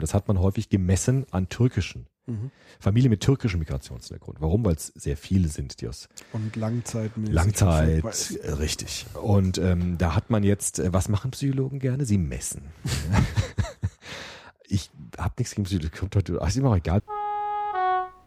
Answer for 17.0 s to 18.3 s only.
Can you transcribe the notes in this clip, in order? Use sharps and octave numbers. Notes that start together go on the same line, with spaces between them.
G#4
F#4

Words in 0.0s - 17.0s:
Das hat man häufig gemessen an türkischen. Familie mit türkischem Migrationshintergrund. Warum? Weil es sehr viele sind, die aus Und. Langzeit, äh, richtig. Und ähm, da hat man jetzt, äh, was machen Psychologen gerne? Sie messen. habe nichts gegen Psychologen. Kommt heute, ach, ist immer auch egal.